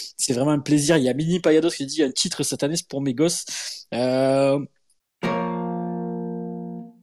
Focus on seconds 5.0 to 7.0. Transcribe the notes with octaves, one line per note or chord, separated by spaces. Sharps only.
F3 A#3 A#4 C#5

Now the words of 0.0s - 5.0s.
c'est vraiment un plaisir. Il y a Mini Payados qui dit un titre cette année, c'est pour mes gosses. Euh,